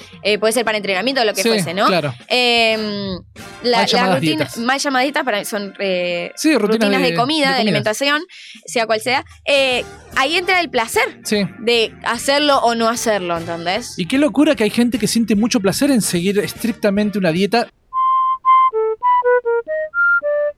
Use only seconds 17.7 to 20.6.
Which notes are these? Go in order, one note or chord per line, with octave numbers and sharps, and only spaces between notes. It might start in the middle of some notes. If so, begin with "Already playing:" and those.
C6
C6
A4
B5
B4
A#4
D#5
F6
D5